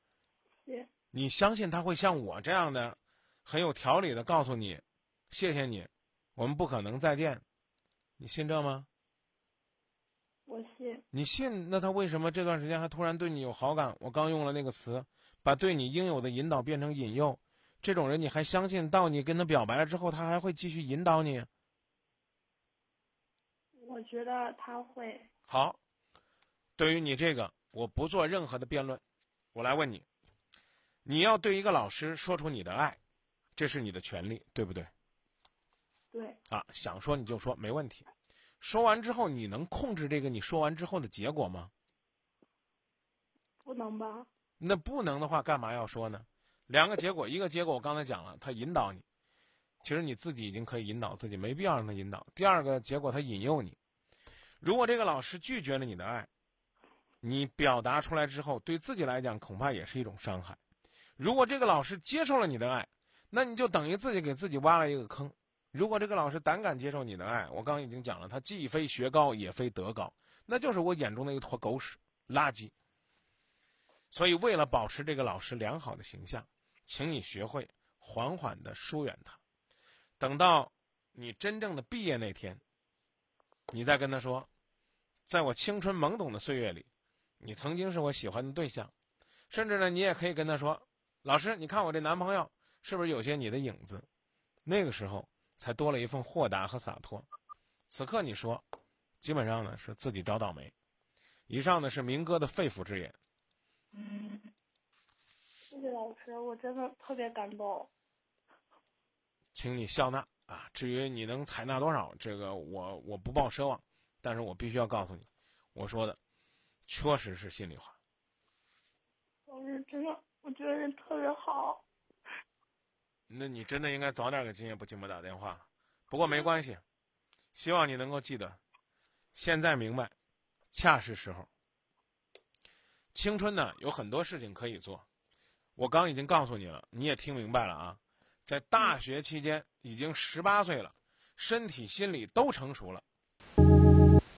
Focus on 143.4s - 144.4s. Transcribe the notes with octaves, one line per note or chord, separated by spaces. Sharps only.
E2 C#3 F#3 D#4 G#4